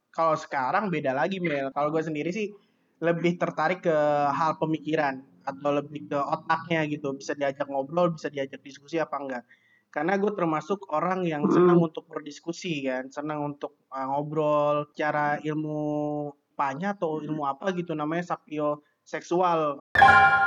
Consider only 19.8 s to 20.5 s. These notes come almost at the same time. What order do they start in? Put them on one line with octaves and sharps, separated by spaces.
A6 G#6 G5 C6 F6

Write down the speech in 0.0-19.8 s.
kalau sekarang beda lagi Mel. Kalau gue sendiri sih lebih tertarik ke hal pemikiran atau lebih ke otaknya gitu. Bisa diajak ngobrol, bisa diajak diskusi apa enggak. Karena gue termasuk orang yang senang untuk berdiskusi kan, senang untuk uh, ngobrol cara ilmu panya atau ilmu apa gitu namanya sapio seksual.